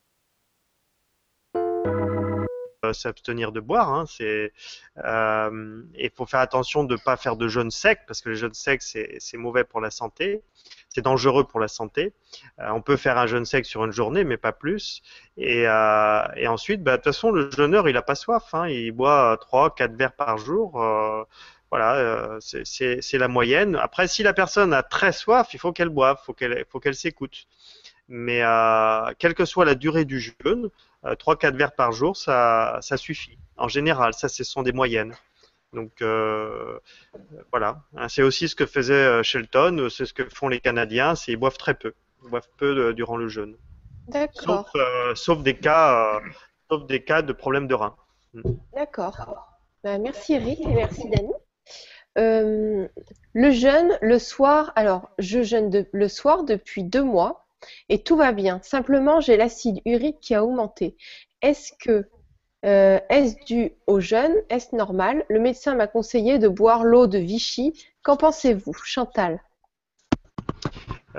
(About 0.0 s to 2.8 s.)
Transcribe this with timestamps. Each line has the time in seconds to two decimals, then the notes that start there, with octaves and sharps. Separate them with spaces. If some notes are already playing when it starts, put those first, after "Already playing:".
1.55 F4 A4 F5
1.85 G2 G#3 E4 B4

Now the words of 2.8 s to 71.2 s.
s'abstenir de boire. Hein, c'est, il faut faire attention de ne pas faire de jeûne sec parce que le jeûne sec c'est, mauvais pour la santé c'est dangereux pour la santé. Euh, on peut faire un jeûne sec sur une journée, mais pas plus. Et, euh, ensuite, bah, de toute façon, le jeûneur, il a pas soif. Hein. il boit 3, 4 verres par jour. Euh, voilà, c'est la moyenne. Après, si la personne a très soif, il faut qu'elle boive, faut qu'elle faut qu'elle s'écoute. Mais quelle que soit la durée du jeûne, 3-4 verres par jour, ça, ça suffit. En général, ça, ce sont des moyennes. Donc voilà, hein, c'est aussi ce que faisait Shelton, c'est ce que font les Canadiens, c'est ils boivent très peu, ils boivent peu durant le jeûne. D'accord. Sauf, des cas, sauf des cas de problèmes de rein. D'accord. Ben, merci Eric et merci Dani. Euh, le jeûne, le soir, alors je jeûne le soir depuis deux mois et tout va bien. Simplement, j'ai l'acide urique qui a augmenté. Est-ce que euh, est-ce dû au jeûne? Est-ce normal? Le médecin m'a conseillé de boire l'eau de Vichy. Qu'en pensez-vous, Chantal? Il